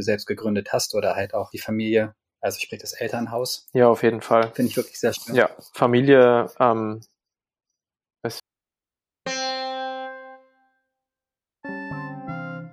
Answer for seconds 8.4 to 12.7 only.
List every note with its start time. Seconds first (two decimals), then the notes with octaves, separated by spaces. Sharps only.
9.26 C4
11.65 G3 C#4 A5
11.91 D3 C4
12.28 C3 E3 D4 F5